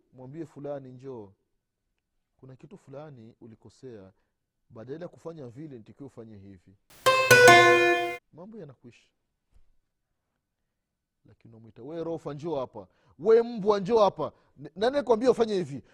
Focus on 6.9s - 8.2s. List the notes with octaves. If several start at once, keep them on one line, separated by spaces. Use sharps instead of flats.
C5
B4
F4